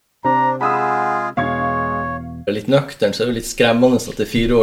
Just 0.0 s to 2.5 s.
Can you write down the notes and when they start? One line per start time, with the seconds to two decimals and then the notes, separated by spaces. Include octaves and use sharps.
0.25 C3 C4 D4 A#5
0.61 G#3 F4 G#4 F#5 B5 D#6 E6
1.37 E1 E2 B2 G#3 C#5 F5 C#6 G#6